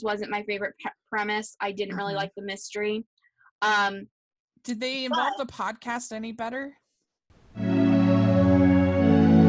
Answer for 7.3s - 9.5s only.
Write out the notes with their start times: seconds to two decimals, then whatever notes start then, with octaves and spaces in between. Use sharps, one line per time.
7.53 A2 F#3 C#4 E5
7.88 C#5
8.24 F#2 F#3 C#4 C#5
8.94 F#2 E3 A3 C#4 F#5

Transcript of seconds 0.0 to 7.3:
wasn't my favorite pe- premise i didn't really Mhm. like the mystery um, Did they involve the podcast any better?